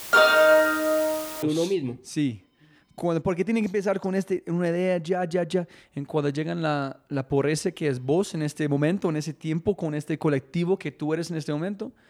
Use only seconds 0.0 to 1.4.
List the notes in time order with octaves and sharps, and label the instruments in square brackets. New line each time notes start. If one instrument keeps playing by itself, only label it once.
[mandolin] D#4 F#4 A#4 F6